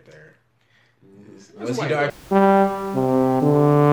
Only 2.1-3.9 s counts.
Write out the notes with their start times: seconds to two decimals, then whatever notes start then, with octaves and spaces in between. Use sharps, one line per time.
2.31 G3
2.95 C3
3.42 D3